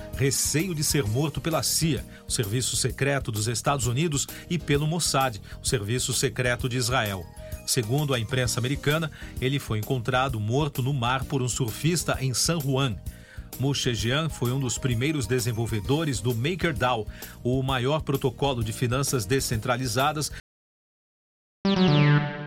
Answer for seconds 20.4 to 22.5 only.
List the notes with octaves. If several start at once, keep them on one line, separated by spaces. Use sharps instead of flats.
G3
F#3
D3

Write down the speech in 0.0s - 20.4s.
receio de ser morto pela CIA, o serviço secreto dos Estados Unidos, e pelo Mossad, o serviço secreto de Israel. Segundo a imprensa americana, ele foi encontrado morto no mar por um surfista em San Juan. Muxejian foi um dos primeiros desenvolvedores do MakerDAO, o maior protocolo de finanças descentralizadas